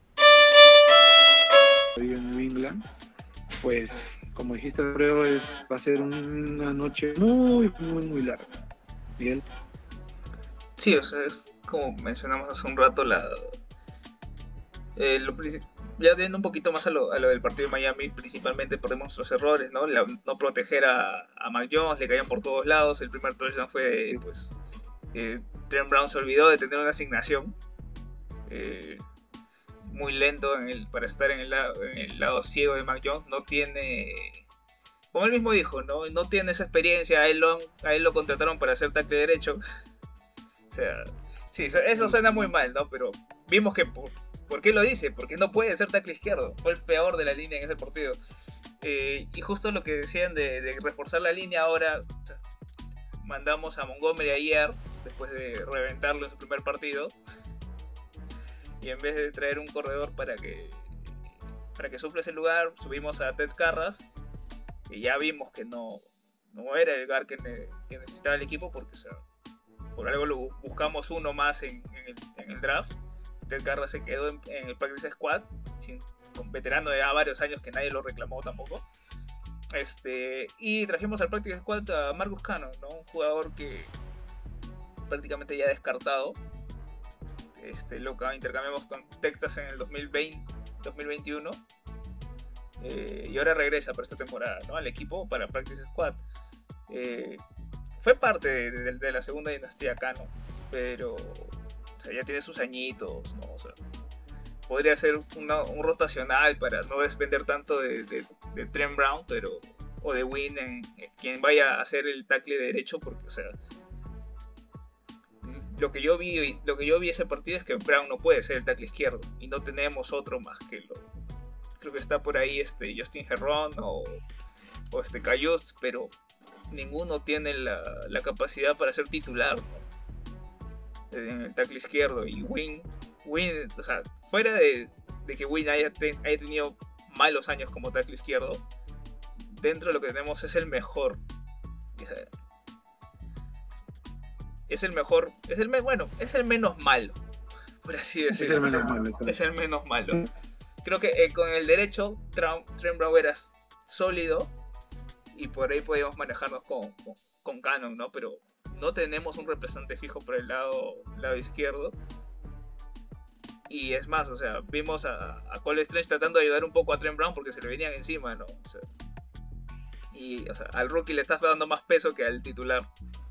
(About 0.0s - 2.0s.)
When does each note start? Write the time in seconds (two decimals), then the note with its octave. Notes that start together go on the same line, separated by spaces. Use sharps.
0.18 D5
0.53 D5
0.88 E5
1.51 C#5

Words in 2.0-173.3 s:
habido en New England, pues como dijiste, Alfredo, es, va a ser una noche muy, muy, muy larga. Miguel. Sí, o sea, es como mencionamos hace un rato, la eh, ya yendo un poquito más a lo, a lo del partido de Miami, principalmente por nuestros errores, ¿no? No proteger a, a Mac Jones, le caían por todos lados. El primer touchdown fue, pues, eh, Trent Brown se olvidó de tener una asignación. Eh, muy lento para estar en el, lado, en el lado ciego de Mac Jones. No tiene, como él mismo dijo, no, no tiene esa experiencia. A él, lo, contrataron para hacer tackle derecho. O sea, sí, eso- suena muy mal, ¿no? Pero vimos que por, ¿por qué lo dice? Porque no puede ser tackle izquierdo. Fue el peor de la línea en ese partido. Eh, y justo lo que decían de, reforzar la línea ahora, mandamos a Montgomery ayer, después de reventarlo en su primer partido. Y en vez de traer un corredor para que para que suple ese lugar, subimos a Ted Carras. Y ya vimos que no, no era el lugar que, ne- que necesitaba el equipo porque por algo lo bu- buscamos uno más en, el, draft. Ted Carras se quedó en, el Practice Squad, sin, con veterano de ya varios años que nadie lo reclamó tampoco. Este, y trajimos al Practice Squad a Marcus Cannon, ¿no? un jugador que prácticamente ya descartado. Este, lo que intercambiamos con Texas en el 2020, 2021. Eh, y ahora regresa para esta temporada ¿no? al equipo para Practice Squad. Eh, fue parte de, la segunda dinastía Cano, pero ya tiene sus añitos, ¿no? O podría ser una- un rotacional para no depender tanto de, de, Trent Brown, pero o de Win, en, en quien vaya a hacer el tackle derecho, porque, o sea, lo que yo vi, lo que yo vi ese partido es que Brown no puede ser el tackle izquierdo y no tenemos otro más que lo, creo que está por ahí este Justin Herron o, o este Cayos, pero ninguno tiene la, capacidad para ser titular en el tackle izquierdo y Win, Win, o sea, fuera de, que Win haya, haya tenido malos años como tackle izquierdo, dentro de lo que tenemos es el mejor. Es el mejor, es el me- bueno, es el menos malo, por así Es decirlo. el menos malo, claro. Es el menos malo. Creo que eh, con el derecho, Trump, Trent Brown era sólido y por ahí podíamos manejarnos con, con, con Canon, ¿no? Pero no tenemos un representante fijo por el lado, lado izquierdo. Y es más, o sea, vimos a, a Cole Strange tratando de ayudar un poco a Trent Brown porque se le venían encima, ¿no? O sea, y o sea, al rookie le estás dando más peso que al titular.